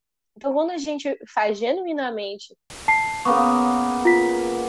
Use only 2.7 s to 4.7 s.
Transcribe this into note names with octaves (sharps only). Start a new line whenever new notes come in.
A5 C7
C#3 A#3 B3 C#6
F4 B6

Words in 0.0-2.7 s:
Então, quando a gente faz genuinamente